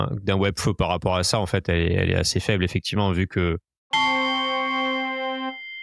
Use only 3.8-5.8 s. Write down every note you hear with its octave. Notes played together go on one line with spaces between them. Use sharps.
C4 A5 C#6 C7 G7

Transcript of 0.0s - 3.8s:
d'un webflow par rapport à ça En fait, elle est, elle est assez faible, effectivement, vu que